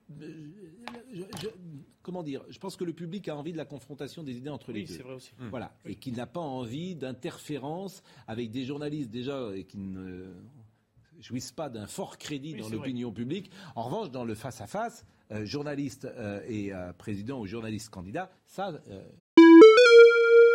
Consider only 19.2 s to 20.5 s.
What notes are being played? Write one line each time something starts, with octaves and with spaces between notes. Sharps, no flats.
E4
A4
B4
A#4